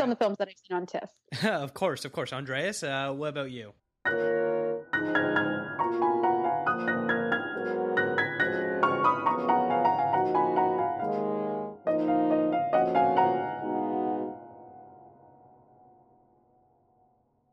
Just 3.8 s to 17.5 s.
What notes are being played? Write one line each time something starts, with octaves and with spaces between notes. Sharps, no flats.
D#3 A#3 F4 A#4 C#5 F#6 A#6
G#2 F3 G#3 D#4 F#6 A#6
F6 G#6
F6 G#6
B2 A#3 F4 A#5 C#6
G#5 B5
F#5 A#5
F5 G#5
A#2 F3 A#3 D#6 F#6
F#6 A#6
F6 G#6
F6 G#6
G#2 F#3 B3 F#4 A#4
F#6 A#6
G#6 B6
F2 F3 G#3 C#4 F#4 F#6 A#6
C#6 F6
B5 D#6
F#2 C#3 F3 B3 A#5 C#6
F#5 A#5
F5 G#5
F#5 A#5
F5 G#5
F3 A#3 D#4 F#4 F#5 A#5
G#5 B5
F#5 A#5
F5 G#5
D#2 D#3 G#3 F5
F3 A#3 D#4 D#5
F5
D#5
F5
F2 F3 A#3 C#4 F#4 D#5 F#5
F5 G#5
F#5 A#5
B2 G#3 B3 D#4 F#4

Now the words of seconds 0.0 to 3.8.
on the films that I've seen on TIFF. of course, of course. Andreas, uh, what about you?